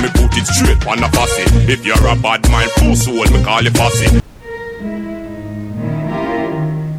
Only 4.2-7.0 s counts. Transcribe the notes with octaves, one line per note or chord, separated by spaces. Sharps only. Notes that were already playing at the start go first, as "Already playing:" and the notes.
A#4
G#3 E4
G#2 D#4
A#2 D#3 C#4 E4
A#3 C#4 E4 F4 G4 A#4
D#3